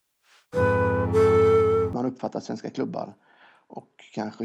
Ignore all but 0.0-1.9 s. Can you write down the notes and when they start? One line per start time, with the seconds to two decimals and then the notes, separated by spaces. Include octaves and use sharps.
0.54 F2 G#2 B4
1.12 A4